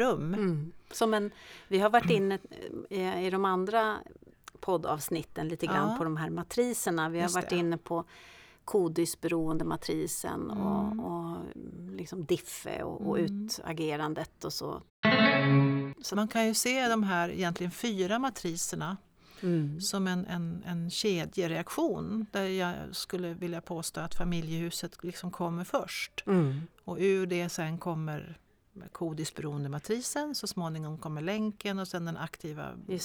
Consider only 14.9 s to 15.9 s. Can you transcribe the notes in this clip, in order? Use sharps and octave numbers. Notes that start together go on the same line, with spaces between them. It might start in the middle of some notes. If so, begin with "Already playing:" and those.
A3
C4
A3
C#4
C#3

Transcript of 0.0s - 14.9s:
rum. Mm. Som en, vi har varit inne i de andra poddavsnitten lite grann ja. på de här matriserna. Vi har Just varit det. inne på kodisberoende matrisen mm. och, och liksom diffe och, och Mm. utagerandet och så.